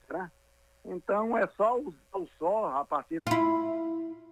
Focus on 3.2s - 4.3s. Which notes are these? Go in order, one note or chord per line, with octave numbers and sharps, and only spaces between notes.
E4 F4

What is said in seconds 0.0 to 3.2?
né? Então é só usar o sol a partir